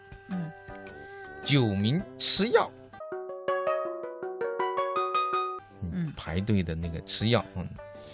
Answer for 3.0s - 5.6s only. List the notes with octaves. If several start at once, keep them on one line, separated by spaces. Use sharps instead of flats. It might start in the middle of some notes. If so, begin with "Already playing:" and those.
Already playing: D#5
F#4
C#5
F#4 C#5
C#5 D#5
F4
B4
F#4
A#4 C#5
F#4 B5
C#5 C#6
F#4 D#6
B4 D#6
F#4 D#6